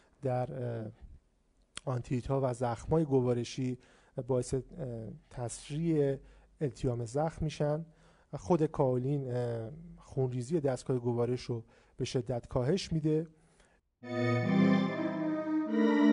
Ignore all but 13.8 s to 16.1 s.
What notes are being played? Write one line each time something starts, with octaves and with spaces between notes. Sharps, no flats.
A#2 B3 D#5 A6 C#7
E3 G3 C4 C6 D6 A6
D#4 E4
D#4
A3 D4 A#4 B5 A#6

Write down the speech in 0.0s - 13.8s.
در آنتیت و زخم های گوارشی باعث تسریع التیام زخم میشن. خود کاولین خونریزی دستگاه گوارش رو به شدت کاهش میده.